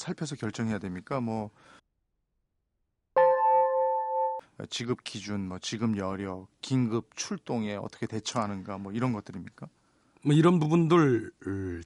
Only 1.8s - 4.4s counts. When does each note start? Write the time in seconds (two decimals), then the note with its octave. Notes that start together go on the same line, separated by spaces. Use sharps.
3.16 C5 A5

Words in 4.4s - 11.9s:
지급 기준, 뭐 지급 여력, 긴급 출동에 어떻게 대처하는가, 뭐 이런 것들입니까? 뭐 이런 부분들